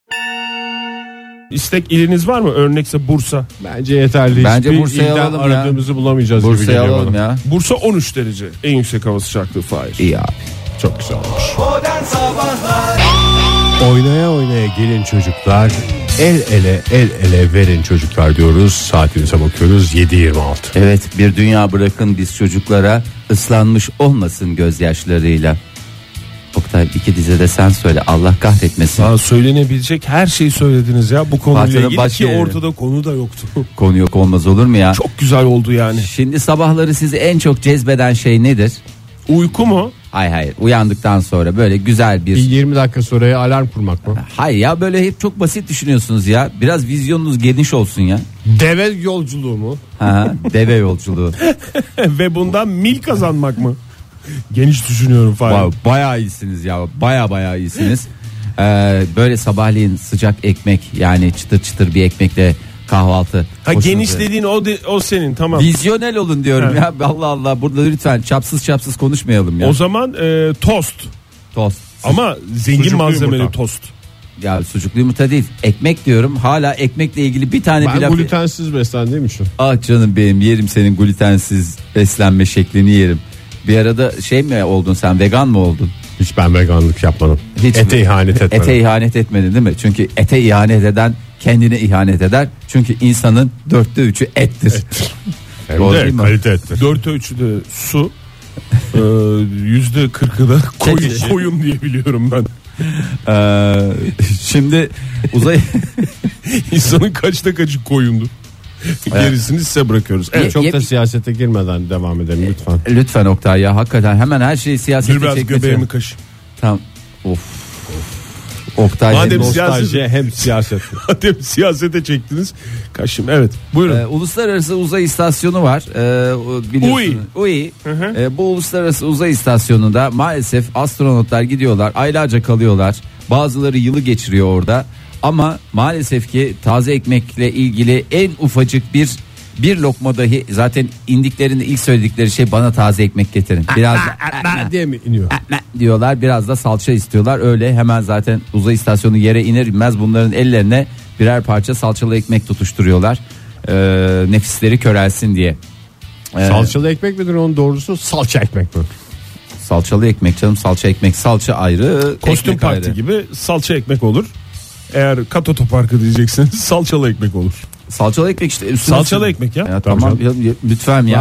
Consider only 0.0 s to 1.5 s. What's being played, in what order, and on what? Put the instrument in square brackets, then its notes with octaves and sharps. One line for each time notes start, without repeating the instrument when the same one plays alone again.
[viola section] A#3 F#5 [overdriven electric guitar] A#5 [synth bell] A6 E7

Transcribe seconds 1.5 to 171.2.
İstek iliniz var mı? Örnekse Bursa. Bence yeterli. Bence Hiçbir Bursa'yı ilden alalım ya. aradığımızı bulamayacağız gibi Bursa'yı geliyor alalım bana. ya. Bursa 13 derece en yüksek hava sıcaklığı Fahir. İyi abi. Çok güzel olmuş. Modern Sabahlar Oynaya oynaya gelin çocuklar. El ele el ele verin çocuklar diyoruz. Saatimize bakıyoruz 7.26. Evet bir dünya bırakın biz çocuklara ıslanmış olmasın gözyaşlarıyla. Oktay iki dize de sen söyle Allah kahretmesin. Aa, söylenebilecek her şeyi söylediniz ya bu konuyla Bahçede ilgili başka ki ortada konu da yoktu. Konu yok olmaz olur mu ya? Çok güzel oldu yani. Şimdi sabahları sizi en çok cezbeden şey nedir? Uyku mu? Hayır hayır uyandıktan sonra böyle güzel Bir bir 20 dakika sonra alarm kurmak mı? Hayır ya böyle hep çok basit düşünüyorsunuz ya. Biraz vizyonunuz geniş olsun ya. Deve yolculuğu mu? Ha, deve yolculuğu. Ve bundan mil kazanmak mı? Geniş düşünüyorum falan. Bayağı iyisiniz ya. Bayağı bayağı iyisiniz. Ee, böyle sabahleyin sıcak ekmek yani çıtır çıtır bir ekmekle kahvaltı. Ha Hoşunuza- geniş dediğin o de- o senin tamam. Vizyonel olun diyorum Evet. ya. Allah Allah burada lütfen çapsız çapsız konuşmayalım ya. O zaman e, tost. Tost. Ama zengin Sucuklu malzemeli yumurta. tost. Ya sucuklu yumurta değil. Ekmek diyorum. Hala ekmekle ilgili bir tane Ben bir laf. glutensiz beslendiğim için. Ah canım benim yerim senin glutensiz beslenme şeklini yerim. Bir arada şey mi oldun sen vegan mı oldun? Hiç ben veganlık yapmadım. Hiç Ete mi? ihanet etmedim. Ete ihanet etmedin değil mi? Çünkü ete ihanet eden kendine ihanet eder. Çünkü insanın dörtte üçü ettir. Hem Doğru de değil mi? kalite ettir. Dört ölçüde su. e, Yüzde kırkı da koyun, koyun diye biliyorum ben. Ee, şimdi uzay İnsanın kaçta kaçı koyundur. Gerisini size bırakıyoruz. Evet. Çok Yep. da siyasete girmeden devam edelim lütfen. lütfen Oktay ya hakikaten hemen her şeyi siyasete biraz çekmece. göbeğimi kaşı. Tamam. Of. Oktay Madem hem- siyaset- Nostalji hem siyaset. Madem siyasete çektiniz. Kaşım evet. Buyurun. Ee, uluslararası uzay istasyonu var. Ee, o biliyorsunuz. UI. hı. Ee, bu uluslararası uzay istasyonunda maalesef astronotlar gidiyorlar. Aylarca kalıyorlar. Bazıları yılı geçiriyor orada. Ama maalesef ki taze ekmekle ilgili en ufacık bir bir lokma dahi zaten indiklerinde ilk söyledikleri şey bana taze ekmek getirin. Biraz da diye mi iniyor? diyorlar biraz da salça istiyorlar öyle hemen zaten uzay istasyonu yere iner inmez bunların ellerine birer parça salçalı ekmek tutuşturuyorlar Ee, nefisleri körelsin diye Ee, Salçalı ekmek midir onun doğrusu? Salça ekmek mi? salçalı ekmek canım salça ekmek salça ayrı Kostüm ekmek parti ayrı. gibi salça ekmek olur. Eğer kat otoparkı diyeceksiniz salçalı ekmek olur. salçalı ekmek işte üstüne Salçalı sür- ekmek ya. Ya tamam ya, ya, lütfen Ya.